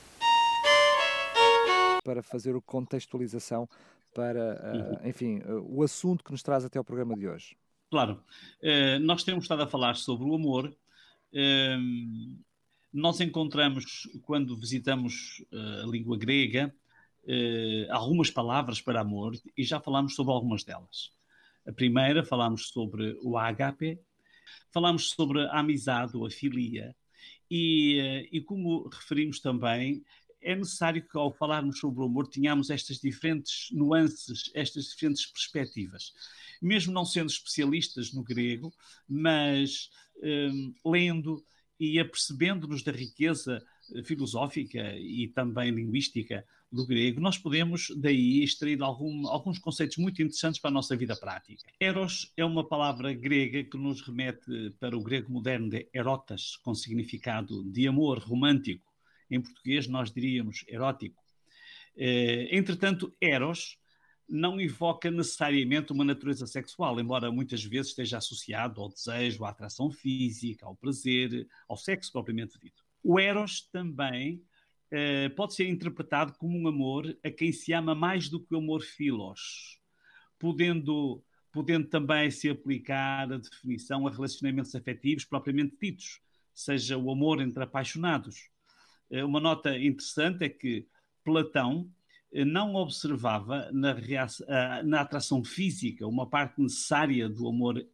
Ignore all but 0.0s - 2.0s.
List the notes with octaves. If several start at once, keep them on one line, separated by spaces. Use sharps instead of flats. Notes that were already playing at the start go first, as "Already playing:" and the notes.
A#5
D5 C6
C#5 E5
A#4 C#5
F#4